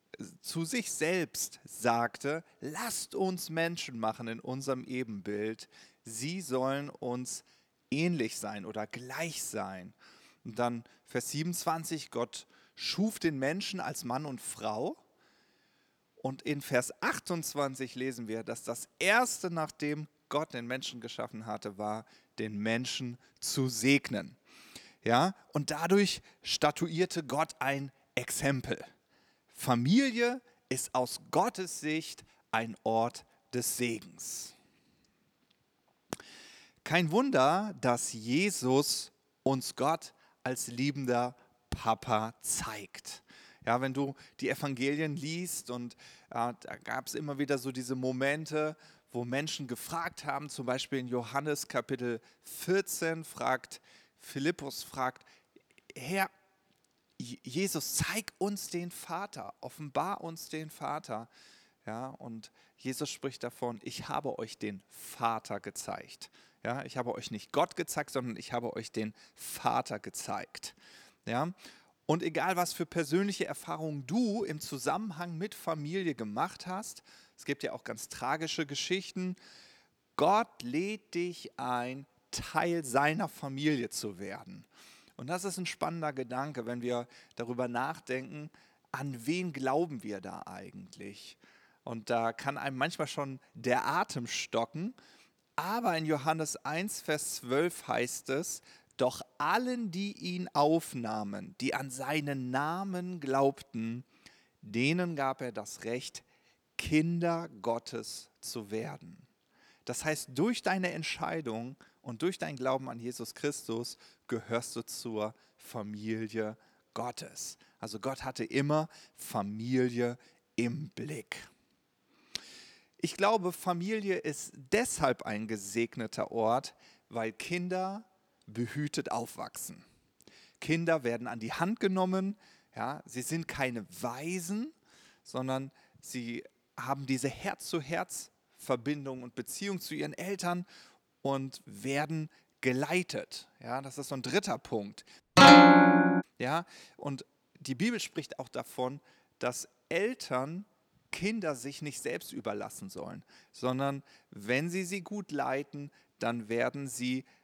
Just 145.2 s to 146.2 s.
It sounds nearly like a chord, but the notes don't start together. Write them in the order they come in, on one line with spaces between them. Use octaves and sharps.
F#3 C#4 F3 D4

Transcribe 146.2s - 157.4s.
Ja, und die Bibel spricht auch davon, dass Eltern Kinder sich nicht selbst überlassen sollen, sondern wenn sie sie gut leiten, dann werden sie